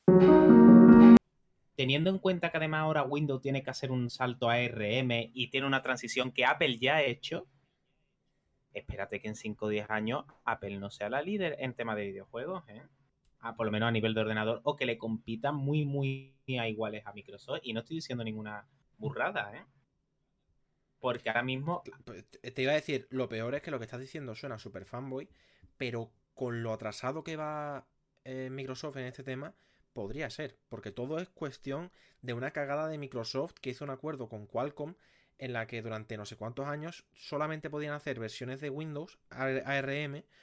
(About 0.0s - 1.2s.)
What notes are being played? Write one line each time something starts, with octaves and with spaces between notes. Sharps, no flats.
F#3
D#4
A#3
F#3
A#3